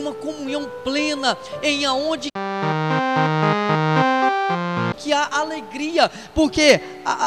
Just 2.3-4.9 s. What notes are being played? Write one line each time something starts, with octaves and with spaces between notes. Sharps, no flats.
G3
D#3
C4
D#3
G#3
D#3
C4
G4
F3
A#2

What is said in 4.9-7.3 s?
que há alegria, porque a,